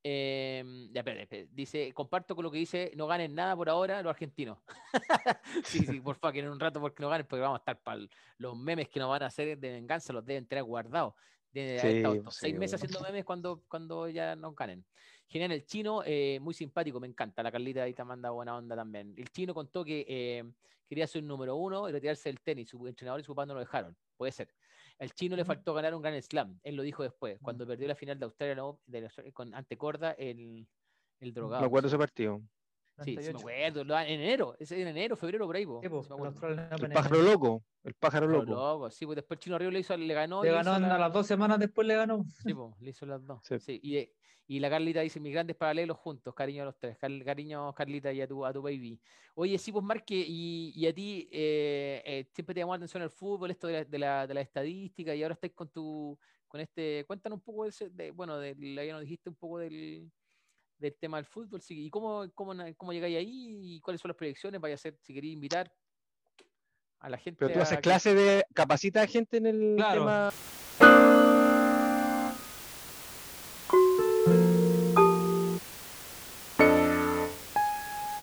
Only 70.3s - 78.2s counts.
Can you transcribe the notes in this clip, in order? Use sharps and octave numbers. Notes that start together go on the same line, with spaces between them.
A#3 C4 D4 D#6 F#6
F#4 C#6
A4
F3 A#3
G4 A5 D#6
F2 D4 A4 D#5 C#7
G#5